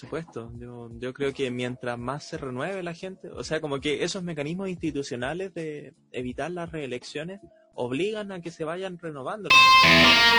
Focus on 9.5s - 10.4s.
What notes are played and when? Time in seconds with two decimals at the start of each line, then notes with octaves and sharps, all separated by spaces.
9.51 C5
9.83 E2
10.04 A#3